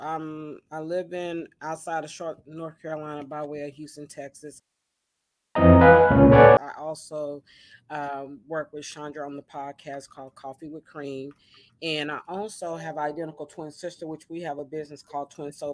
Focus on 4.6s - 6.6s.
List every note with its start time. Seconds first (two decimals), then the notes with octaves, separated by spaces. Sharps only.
5.55 F2 E3 C4 D#5 A#5
5.81 B4 F5 G#5
6.10 C#2 A#2 C#4
6.31 A4 B4 C#5 D5 F#5 G#5